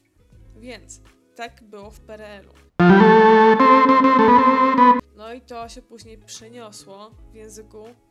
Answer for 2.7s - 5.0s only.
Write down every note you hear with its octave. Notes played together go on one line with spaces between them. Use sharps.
F3
G3
A3
C4
C4
C4
A3
B3
C4
B3